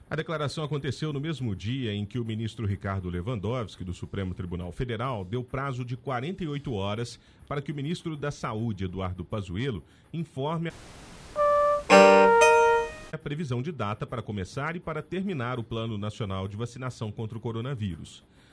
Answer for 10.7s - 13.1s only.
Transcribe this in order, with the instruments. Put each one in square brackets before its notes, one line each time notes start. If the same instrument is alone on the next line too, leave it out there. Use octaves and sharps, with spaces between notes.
[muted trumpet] D5
[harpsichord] G2 G3 [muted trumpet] A#4
[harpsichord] D#5